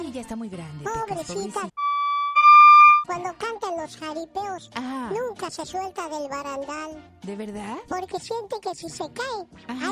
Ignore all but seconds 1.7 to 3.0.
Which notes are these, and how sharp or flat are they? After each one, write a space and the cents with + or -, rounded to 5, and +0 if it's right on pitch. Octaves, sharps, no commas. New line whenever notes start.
D6 -30
D6 +30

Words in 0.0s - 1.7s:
Sí, ya está muy grande. Pecas, Pobrecita, pobrecita.